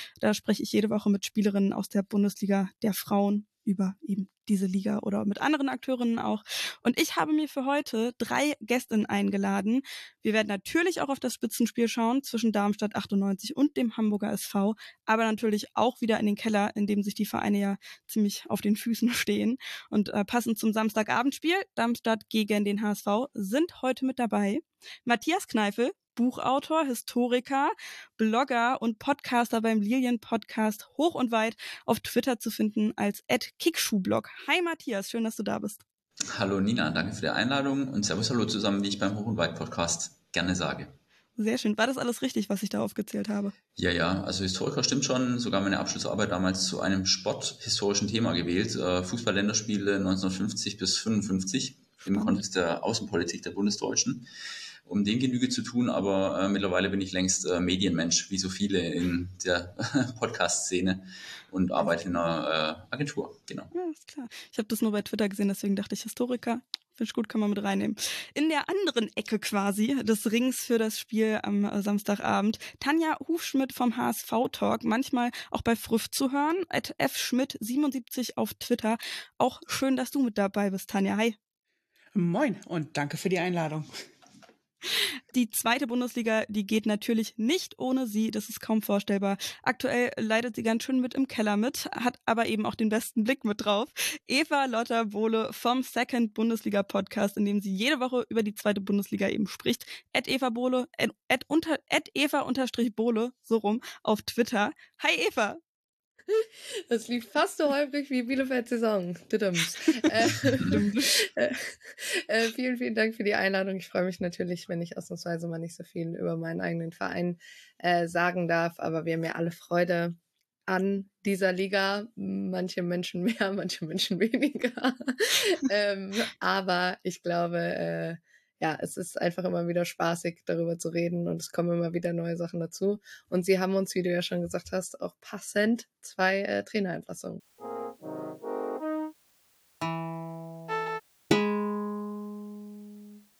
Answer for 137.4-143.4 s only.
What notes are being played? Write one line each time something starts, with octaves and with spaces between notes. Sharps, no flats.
A2 A#3 C4 G#4 A#4
G#2 C3 D#3 F#3 D#4
A3 C4 D#4 F#4 G#4 A#4
D#4
E3
A4
G#3 B5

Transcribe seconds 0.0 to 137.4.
Da spreche ich jede Woche mit Spielerinnen aus der Bundesliga der Frauen über eben diese Liga oder mit anderen Akteurinnen auch. Und ich habe mir für heute drei Gästinnen eingeladen. Wir werden natürlich auch auf das Spitzenspiel schauen zwischen Darmstadt 98 und dem Hamburger SV, aber natürlich auch wieder in den Keller, in dem sich die Vereine ja ziemlich auf den Füßen stehen. Und äh, passend zum Samstagabendspiel, Darmstadt gegen den HSV, sind heute mit dabei Matthias Kneifel, Buchautor, Historiker, Blogger und Podcaster beim Lilien Podcast hoch und weit auf Twitter zu finden als @kickschuhblog. Hi Matthias, schön, dass du da bist. Hallo Nina, danke für die Einladung und Servus Hallo zusammen, wie ich beim Hoch und Weit Podcast gerne sage. Sehr schön. War das alles richtig, was ich da aufgezählt habe? Ja, ja. Also Historiker stimmt schon. Sogar meine Abschlussarbeit damals zu einem sporthistorischen Thema gewählt. Äh, Fußball-Länderspiele 1950 bis 55 im Kontext der Außenpolitik der Bundesdeutschen um dem Genüge zu tun, aber äh, mittlerweile bin ich längst äh, Medienmensch, wie so viele in der Podcast-Szene und arbeite in einer äh, Agentur, genau. Ja, ist klar. Ich habe das nur bei Twitter gesehen, deswegen dachte ich Historiker. Finde ich gut, kann man mit reinnehmen. In der anderen Ecke quasi des Rings für das Spiel am äh, Samstagabend, Tanja Hufschmidt vom HSV Talk, manchmal auch bei Früff zu hören, at fschmidt77 auf Twitter. Auch schön, dass du mit dabei bist, Tanja. Hi. Moin und danke für die Einladung. Die zweite Bundesliga, die geht natürlich nicht ohne sie, das ist kaum vorstellbar. Aktuell leidet sie ganz schön mit im Keller mit, hat aber eben auch den besten Blick mit drauf. Eva Lotta Bohle vom Second Bundesliga Podcast, in dem sie jede Woche über die zweite Bundesliga eben spricht. Ed Eva Bohle, at, unter, at Eva unterstrich Bohle, so rum, auf Twitter. Hi Eva! Das lief fast so häufig wie Bielefeld Saison. äh, äh, äh, vielen, vielen Dank für die Einladung. Ich freue mich natürlich, wenn ich ausnahmsweise mal nicht so viel über meinen eigenen Verein äh, sagen darf, aber wir haben ja alle Freude an dieser Liga. Manche Menschen mehr, manche Menschen weniger. ähm, aber ich glaube, äh, ja, es ist einfach immer wieder spaßig, darüber zu reden und es kommen immer wieder neue Sachen dazu. Und sie haben uns, wie du ja schon gesagt hast, auch passend zwei äh, Trainerentlassungen